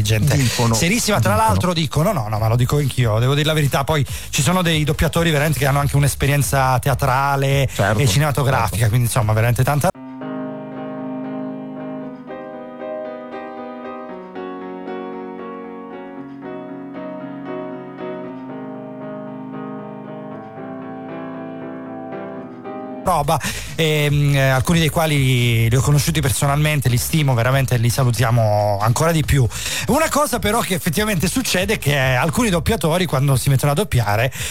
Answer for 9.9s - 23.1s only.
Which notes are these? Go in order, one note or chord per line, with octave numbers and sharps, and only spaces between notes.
C3
D#3 G#3 C4
C3
D#3 G#3 C4
C3
D#3 G#3 C4
C3
D#3 G#3 C4
B3
D#4 G4 C5 D#5
B3
D#4 G4 C5 D#5
B3
D#4 G4 C5 D#5
B3
D#4 G4 C5 D#5
F#3
A#3 C#4 F#4
F#3
A#3 C#4 F#4
F#3
A#3 C#4 F#4
F#3
A#3 C#4 F#4
C#3
F#3 B3 D#4 F#4
C#3
F#3 B3 D#4 F#4
C#3
F#3 B3 D#4 F#4
C#3
F#3 B3 D#4 F#4
C3
D#3 G#3
C3
D#3 G#3
C3
D#3 G#3
C3
D#3 G#3
A2
E3 G3 C4
A2
E3 G3 C4
A2
E3 G3 C4
A2
E3 G3 C4
B2
G#3 C4 D#4 G4
B2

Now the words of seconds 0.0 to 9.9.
di gente Dicono, serissima. Tra dicono. l'altro dicono, no, no, ma lo dico anch'io, devo dire la verità, poi ci sono dei doppiatori veramente che hanno anche un'esperienza teatrale Certo, e cinematografica, quindi insomma veramente tanta